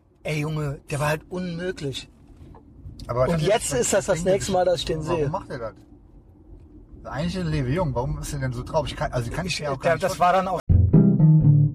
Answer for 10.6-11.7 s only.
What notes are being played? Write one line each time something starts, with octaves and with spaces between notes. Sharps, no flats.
A1 F2
C3 E3 G3 G#3
D#3 F3
A1 D3